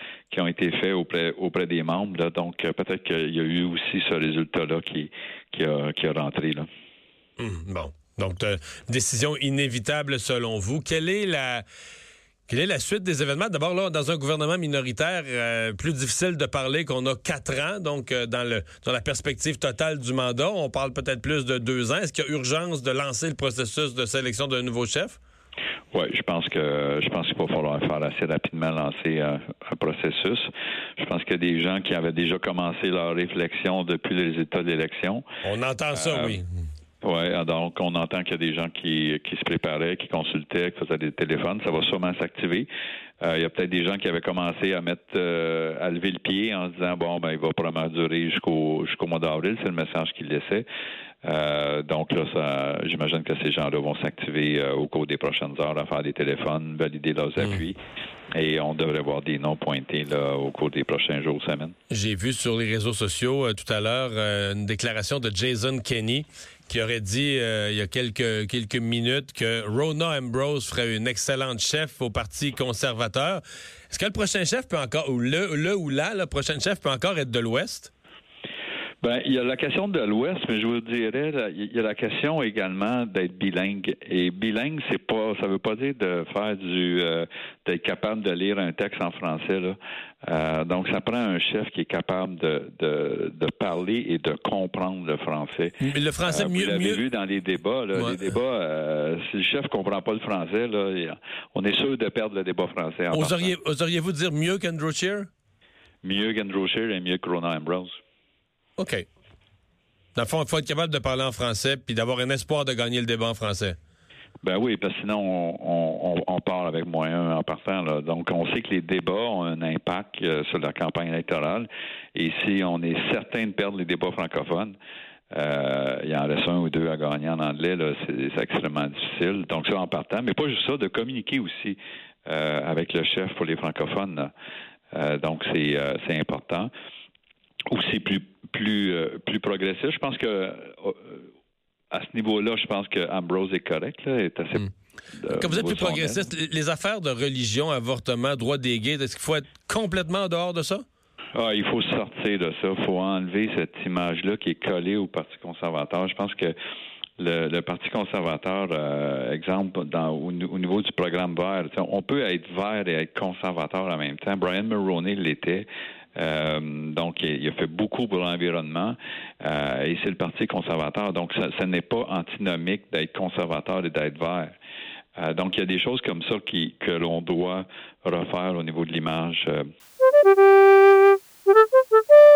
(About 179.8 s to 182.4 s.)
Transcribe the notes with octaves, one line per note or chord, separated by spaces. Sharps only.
C5
D5
G4
G4
G4
A4
C5
A4
D5